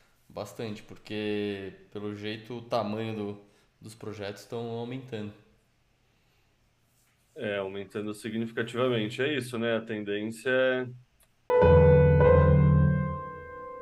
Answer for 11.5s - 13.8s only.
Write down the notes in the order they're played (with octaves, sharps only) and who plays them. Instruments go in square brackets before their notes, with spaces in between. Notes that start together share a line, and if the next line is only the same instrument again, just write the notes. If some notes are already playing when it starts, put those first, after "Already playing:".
Already playing: [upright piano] A4 B4
[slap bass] E2 D3 F#3 [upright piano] B4
[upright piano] B4
[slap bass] E2 D3 F#3 [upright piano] C5